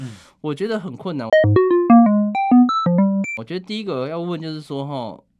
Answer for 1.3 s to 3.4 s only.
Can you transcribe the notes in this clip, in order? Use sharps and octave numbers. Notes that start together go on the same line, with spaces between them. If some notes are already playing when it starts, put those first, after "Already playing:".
D#5
G#2
F#4
F4
A#3
G#3
G5
B3
E6
F3
G3
D7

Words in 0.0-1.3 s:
嗯我觉得很困难。